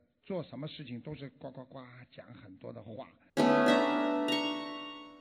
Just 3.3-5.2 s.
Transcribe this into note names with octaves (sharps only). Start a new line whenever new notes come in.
A3 B3 C#4
D4 E5 A#5
A#5 C#6